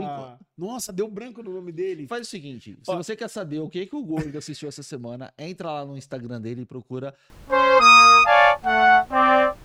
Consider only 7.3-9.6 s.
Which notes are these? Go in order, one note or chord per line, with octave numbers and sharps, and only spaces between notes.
C#4 C5
A#3 D#6
C#5 D5 F5 G#5 A5
A3 F#5
C4 D5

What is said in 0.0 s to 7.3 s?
enquanto- Nossa, deu branco no nome dele. Faz o seguinte, se Ó. você quer saber o que, que o Gordo assistiu essa semana, entra lá no Instagram dele e procura